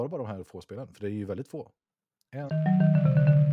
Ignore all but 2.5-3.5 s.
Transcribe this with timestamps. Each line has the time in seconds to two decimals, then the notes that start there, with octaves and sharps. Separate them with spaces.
2.51 D#3
2.66 F#3
2.80 D#3
2.95 D3
3.05 C3
3.17 D3
3.27 D3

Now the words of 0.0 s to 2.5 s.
det bara de här få spelen? För det är ju väldigt få. En,